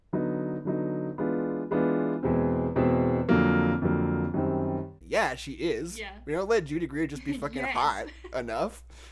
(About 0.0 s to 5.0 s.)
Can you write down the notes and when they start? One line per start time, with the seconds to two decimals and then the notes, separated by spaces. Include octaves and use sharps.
0.13 D3 F#3 B3 D#4
0.65 D3 F#3 B3 D#4
1.18 E3 G#3 B3 D4 F4
1.71 E3 G#3 B3 D4 F4
2.23 E2 B2 G#3 C4
2.76 E2 B2 G#3 C4
3.29 F2 D3 F#3 A#3
3.82 F2 D3 F#3 A#3
4.34 F#2 D#3 G3 C4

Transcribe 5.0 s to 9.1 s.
yeah, she is. Yeah. We don't let Judy Greer just be fucking Yes. hot enough.